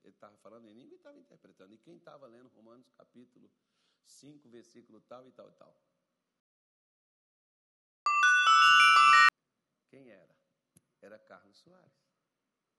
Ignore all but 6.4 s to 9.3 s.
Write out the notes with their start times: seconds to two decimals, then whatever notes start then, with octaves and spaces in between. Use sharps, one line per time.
8.06 D6
8.23 F#6
8.47 E6
8.62 F7
8.80 D7
8.96 D6
9.13 A#6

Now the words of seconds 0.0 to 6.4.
Ele estava falando em língua e estava interpretando. E quem estava lendo Romanos capítulo 5, versículo tal e tal e tal?